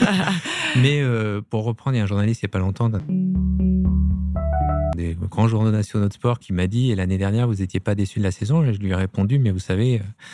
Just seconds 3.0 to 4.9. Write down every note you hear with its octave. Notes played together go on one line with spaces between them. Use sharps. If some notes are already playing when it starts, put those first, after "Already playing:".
Already playing: D3
F#3
D2
F#3
D2
D2
D2 E5
F#5
D3
E5